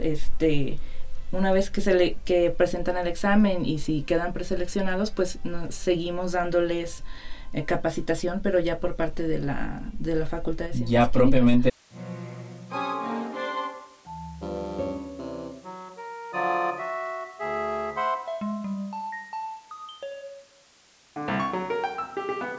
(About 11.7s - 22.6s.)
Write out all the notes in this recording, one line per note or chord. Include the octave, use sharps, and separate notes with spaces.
B2 F3 F#3
C4 C#4 G4 A4 G#5 D#6
D3 A#3 D#4
D4 C5 C6
D2 E3 A5
G2 F3 B3 B4 D5
C#4 C#5
C3 E3 D5
F#3
A#4
D3 F3 F#3 F4 D5 D#6
F#4 E5
D2 G#4 E5
C5 E5 F#5 B5 C6
E5
G#3
G3
A5
A#6
A5
D#6
G7
C#5
D3
C2
C#6
F#3
A#4
G5
E6
G4
G4
B3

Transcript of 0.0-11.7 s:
Este una vez que se le, que presentan el examen y si quedan preseleccionados, pues seguimos dándoles eh, capacitación, pero ya por parte de la, de la Facultad de Ciencias Ya propiamente